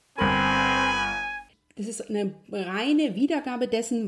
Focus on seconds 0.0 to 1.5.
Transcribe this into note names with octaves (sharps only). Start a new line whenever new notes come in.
G1 C4 A#4 G#5 B5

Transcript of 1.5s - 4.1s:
das ist eine reine Wiedergabe dessen,